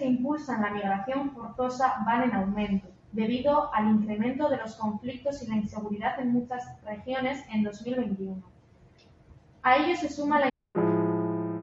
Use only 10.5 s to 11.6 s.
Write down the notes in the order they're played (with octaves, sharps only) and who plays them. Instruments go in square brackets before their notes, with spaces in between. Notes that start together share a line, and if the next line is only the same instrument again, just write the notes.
[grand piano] A2 F3 G#3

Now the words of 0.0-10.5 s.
que impulsan la migración forzosa van en aumento, debido al incremento de los conflictos y la inseguridad en muchas regiones en 2021. A ello se suma la